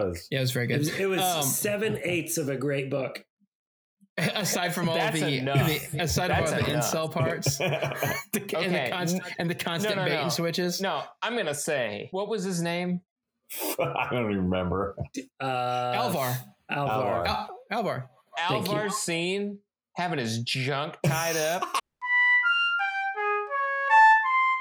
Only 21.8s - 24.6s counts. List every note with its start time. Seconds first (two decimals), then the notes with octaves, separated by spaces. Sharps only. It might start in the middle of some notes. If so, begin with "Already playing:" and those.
22.03 B5
22.44 F6
22.80 G5
23.17 G#4
23.50 C#5
23.90 A5
24.25 C6